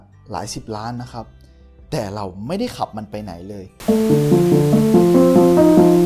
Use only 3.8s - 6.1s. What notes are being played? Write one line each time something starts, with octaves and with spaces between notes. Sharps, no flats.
A3
D3
F3
D3
A3
F3
C4
F3
D#4
F3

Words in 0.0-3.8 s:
หลายสิบล้านนะครับแต่เราไม่ได้ขับมันไปไหนเลย